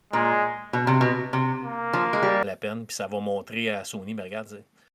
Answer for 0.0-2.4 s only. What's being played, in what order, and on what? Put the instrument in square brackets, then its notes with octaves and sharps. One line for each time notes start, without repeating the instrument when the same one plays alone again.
[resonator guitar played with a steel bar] A#2 [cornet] G#3
[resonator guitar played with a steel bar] B2
C3
B2
C3
[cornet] A#3
[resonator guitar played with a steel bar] F3
G#3
G3